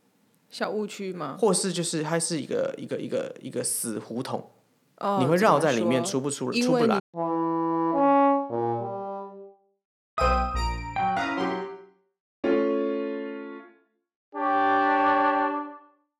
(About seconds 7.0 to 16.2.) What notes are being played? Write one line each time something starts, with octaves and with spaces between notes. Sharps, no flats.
E3
C#4
A#2
G3
B1 C5 E5 G5 D#6 D#7
A#1 A#5 D7
F#3 G5
C#4 E4 E5 F5 A#5 D#6 F#6
F#3 G4 C6
A3 C#4 F4
D4 G4 C#5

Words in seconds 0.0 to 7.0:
小误区吗？或是就是它是一个一个一个一个死胡同，哦，你会绕在里面说出不出因为你。